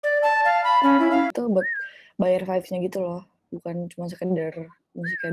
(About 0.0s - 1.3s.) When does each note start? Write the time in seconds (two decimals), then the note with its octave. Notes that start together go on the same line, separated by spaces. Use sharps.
0.04 D5
0.23 A5
0.45 F5
0.64 B5
0.83 C#4
1.00 E4
1.11 F5